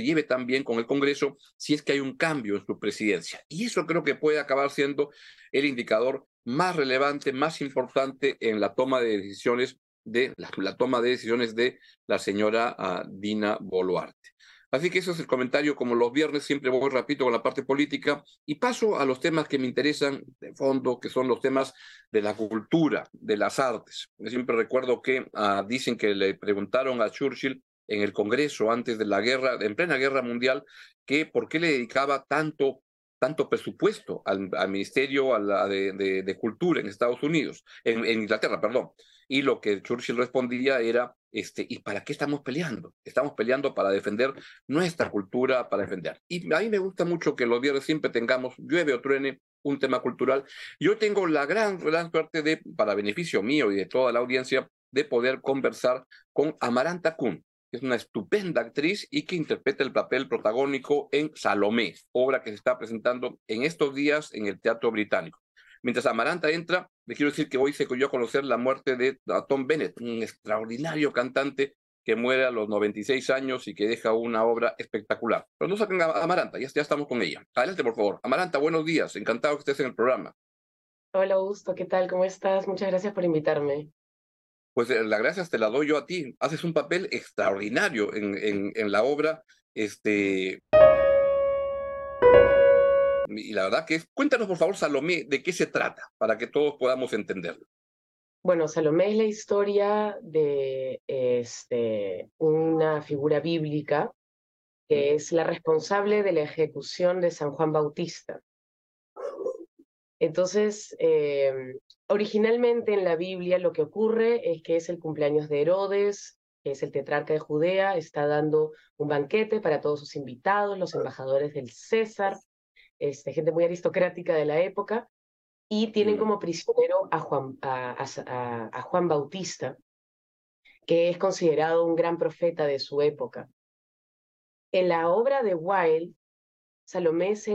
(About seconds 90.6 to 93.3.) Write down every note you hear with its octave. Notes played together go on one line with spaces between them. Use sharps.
D#5
C#5
B4
C#5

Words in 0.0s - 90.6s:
lleve tan bien con el Congreso si es que hay un cambio en su presidencia. Y eso creo que puede acabar siendo el indicador más relevante, más importante en la toma de decisiones de la, toma de decisiones de la señora ah, Dina Boluarte. Así que ese es el comentario, como los viernes siempre voy rapidito con la parte política y paso a los temas que me interesan de fondo, que son los temas de la cultura, de las artes. Yo siempre recuerdo que ah, dicen que le preguntaron a Churchill en el Congreso antes de la guerra, en plena guerra mundial, que por qué le dedicaba tanto tanto presupuesto al, Ministerio de, Cultura en Estados Unidos, en, Inglaterra, perdón. Y lo que Churchill respondía era, este, ¿y para qué estamos peleando? Estamos peleando para defender nuestra cultura, para defender. Y a mí me gusta mucho que los viernes siempre tengamos, llueve o truene, un tema cultural. Yo tengo la gran, gran suerte de, para beneficio mío y de toda la audiencia, de poder conversar con Amaranta Kuhn es una estupenda actriz y que interpreta el papel protagónico en Salomé, obra que se está presentando en estos días en el Teatro Británico. Mientras Amaranta entra, le quiero decir que hoy se dio a conocer la muerte de Tom Bennett, un extraordinario cantante que muere a los 96 años y que deja una obra espectacular. Pero no saquen a Amaranta, ya, ya estamos con ella. Adelante, por favor. Amaranta, buenos días. Encantado que estés en el programa. Hola, Augusto. ¿Qué tal? ¿Cómo estás? Muchas gracias por invitarme pues eh, las gracias te la doy yo a ti. Haces un papel extraordinario en, en, en, la obra. Este,